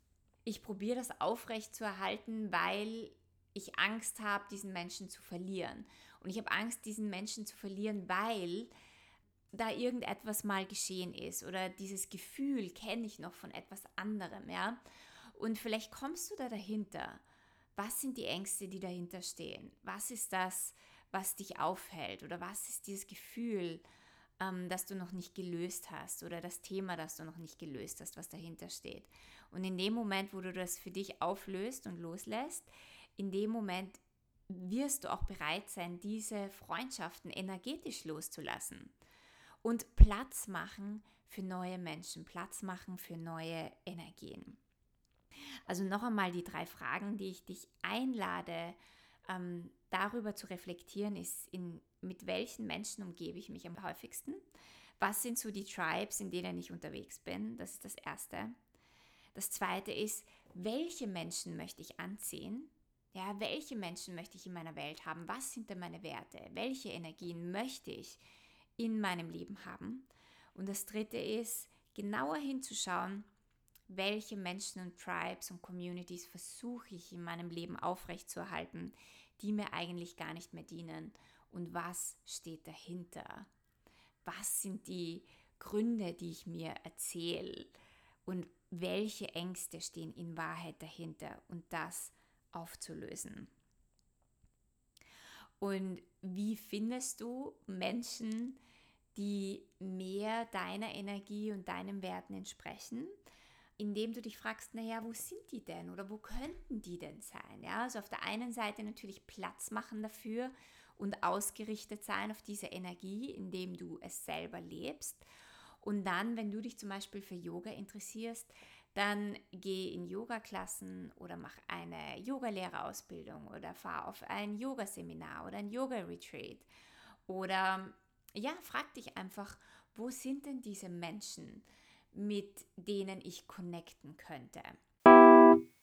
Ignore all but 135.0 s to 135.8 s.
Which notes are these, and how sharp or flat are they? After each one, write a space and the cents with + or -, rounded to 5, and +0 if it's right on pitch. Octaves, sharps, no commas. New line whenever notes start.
B3 +0 E4 +0 G4 +0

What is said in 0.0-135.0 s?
ich probiere das aufrecht zu erhalten, weil ich Angst habe, diesen Menschen zu verlieren. Und ich habe Angst, diesen Menschen zu verlieren, weil da irgendetwas mal geschehen ist oder dieses Gefühl kenne ich noch von etwas anderem, ja. Und vielleicht kommst du da dahinter was sind die Ängste, die dahinter stehen? Was ist das, was dich aufhält? Oder was ist dieses Gefühl, ähm, das du noch nicht gelöst hast? Oder das Thema, das du noch nicht gelöst hast, was dahinter steht? Und in dem Moment, wo du das für dich auflöst und loslässt, in dem Moment wirst du auch bereit sein, diese Freundschaften energetisch loszulassen und Platz machen für neue Menschen, Platz machen für neue Energien. Also noch einmal die drei Fragen, die ich dich einlade, ähm, darüber zu reflektieren, ist, in, mit welchen Menschen umgebe ich mich am häufigsten? Was sind so die Tribes, in denen ich unterwegs bin? Das ist das Erste. Das Zweite ist, welche Menschen möchte ich anziehen? Ja, welche Menschen möchte ich in meiner Welt haben? Was sind denn meine Werte? Welche Energien möchte ich in meinem Leben haben? Und das Dritte ist, genauer hinzuschauen, welche Menschen und Tribes und Communities versuche ich in meinem Leben aufrechtzuerhalten, die mir eigentlich gar nicht mehr dienen und was steht dahinter? Was sind die Gründe, die ich mir erzähle und welche Ängste stehen in Wahrheit dahinter und das aufzulösen? Und wie findest du Menschen, die mehr deiner Energie und deinen Werten entsprechen? Indem du dich fragst, naja, wo sind die denn oder wo könnten die denn sein? Ja, also auf der einen Seite natürlich Platz machen dafür und ausgerichtet sein auf diese Energie, indem du es selber lebst. Und dann, wenn du dich zum Beispiel für Yoga interessierst, dann geh in Yoga-Klassen oder mach eine Yogalehrerausbildung oder fahr auf ein Yogaseminar oder ein Yoga-Retreat. Oder ja, frag dich einfach, wo sind denn diese Menschen? Mit denen ich connecten könnte.